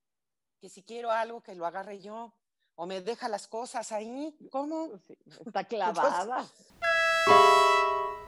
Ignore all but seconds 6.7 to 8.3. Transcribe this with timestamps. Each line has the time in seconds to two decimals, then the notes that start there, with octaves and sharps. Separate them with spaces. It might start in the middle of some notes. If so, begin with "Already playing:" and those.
6.84 E5 G#6
7.27 G4 G#4 D#5 F5 B5 C#6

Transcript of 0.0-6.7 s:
que si quiero algo, que lo agarre yo, o me deja las cosas ahí. ¿Cómo? Sí, está clavada.